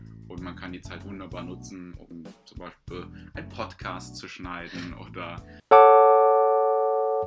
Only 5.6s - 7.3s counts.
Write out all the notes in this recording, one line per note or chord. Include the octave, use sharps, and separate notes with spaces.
A4 C#5 F#5 A5 D6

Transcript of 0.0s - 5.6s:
Und man kann die Zeit wunderbar nutzen, um zum Beispiel einen Podcast zu schneiden oder